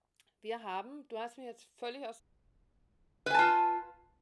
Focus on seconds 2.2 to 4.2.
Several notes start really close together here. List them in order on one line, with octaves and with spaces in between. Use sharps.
B4 G#5 A5 F4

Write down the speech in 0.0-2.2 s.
wir haben, du hast mir jetzt völlig aus